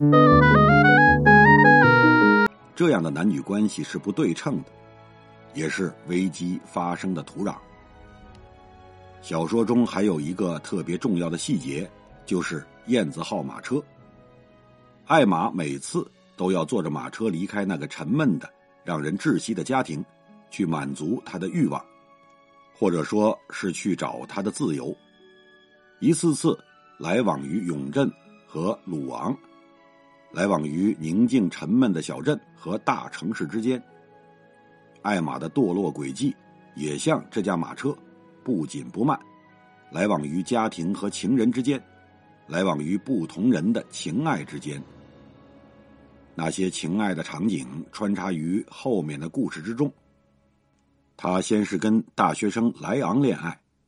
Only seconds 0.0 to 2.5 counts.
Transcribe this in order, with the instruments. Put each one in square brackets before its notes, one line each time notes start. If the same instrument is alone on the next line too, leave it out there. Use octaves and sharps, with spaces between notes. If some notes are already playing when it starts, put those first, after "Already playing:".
Already playing: [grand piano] D3
[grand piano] B3 [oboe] D#5
[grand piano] D2 [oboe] D5
[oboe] B4
[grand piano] G#3 [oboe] D#5
[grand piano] D3 [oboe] F5
[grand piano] B3 [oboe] F#5
[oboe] G#5
[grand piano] D2
[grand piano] G#3 [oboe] G#5
[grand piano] D3 [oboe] A#5
[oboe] A#5
[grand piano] B3 [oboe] G#5
[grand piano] B2 [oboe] A#4
[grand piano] D#4
G#3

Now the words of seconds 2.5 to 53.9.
这样的男女关系是不对称的。”也是危机发生的土壤。小说中还有一个特别重要的细节，就是燕子号马车。艾玛每次都要坐着马车离开那个沉闷的、让人窒息的家庭，去满足她的欲望，或者说是去找他的自由。一次次来往于永镇和鲁昂，来往于宁静沉闷的小镇和大城市之间。艾玛的堕落轨迹，也像这架马车，不紧不慢，来往于家庭和情人之间，来往于不同人的情爱之间。那些情爱的场景穿插于后面的故事之中。他先是跟大学生莱昂恋爱，